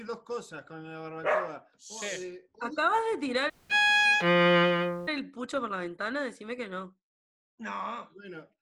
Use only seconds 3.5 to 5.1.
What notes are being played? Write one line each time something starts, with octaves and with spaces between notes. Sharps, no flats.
G#5
F3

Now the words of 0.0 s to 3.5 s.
dos cosas con la barbacoa. Sí. eh, ¿Acabas de tirar